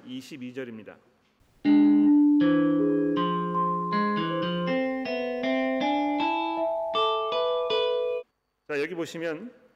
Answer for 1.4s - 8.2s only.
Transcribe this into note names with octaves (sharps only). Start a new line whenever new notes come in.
G#3 D4
D4
E3 C5
G#4
F3 C6
C6
G#3 C6
E3
C5
F3
C4 A4
B3 E5
C4 E5
D4 G#5
E4 A5
E5
A4 D6
B4 E5
A4 B4